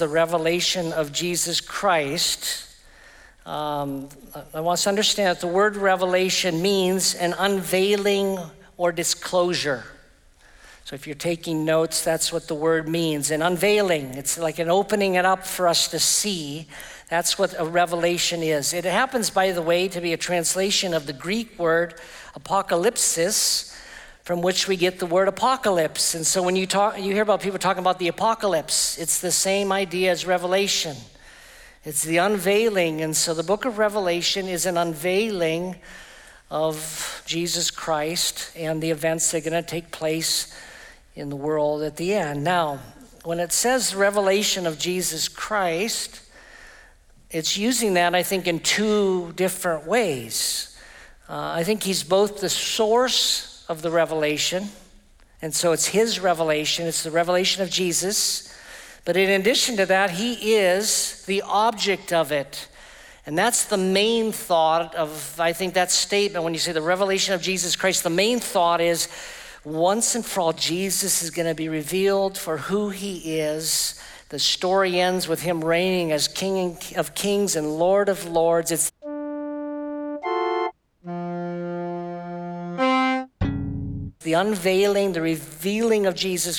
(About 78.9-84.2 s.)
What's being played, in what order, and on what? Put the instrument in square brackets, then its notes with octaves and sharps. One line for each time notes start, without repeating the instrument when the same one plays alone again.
[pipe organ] D4
F4 F#4 A4 C6
[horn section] F3
C4
[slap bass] E1 G2 C#3 C#4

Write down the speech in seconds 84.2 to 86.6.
the unveiling, the revealing of Jesus